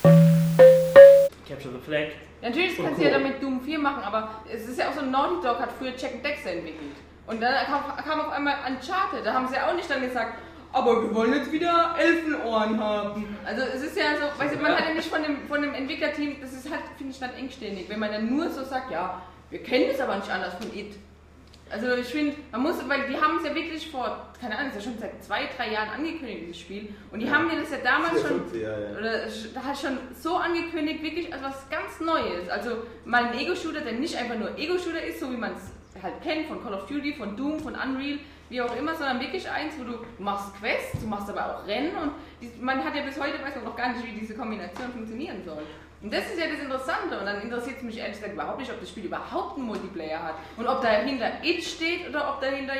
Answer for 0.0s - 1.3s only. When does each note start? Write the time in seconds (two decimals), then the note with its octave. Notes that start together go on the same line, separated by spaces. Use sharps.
0.05 E3
0.59 C5
0.96 C#5